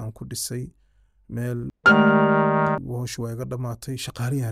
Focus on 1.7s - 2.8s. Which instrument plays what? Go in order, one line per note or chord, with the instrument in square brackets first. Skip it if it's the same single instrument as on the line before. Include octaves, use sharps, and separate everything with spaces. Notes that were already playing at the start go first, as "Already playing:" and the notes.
[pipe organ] D#3 [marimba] G#3 A3 F#5 [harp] G4 D5 [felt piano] F6